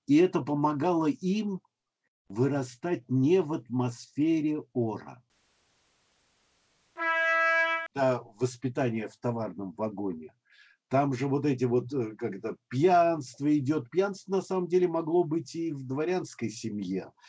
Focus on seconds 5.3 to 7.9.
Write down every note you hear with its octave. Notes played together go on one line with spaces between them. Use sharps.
E4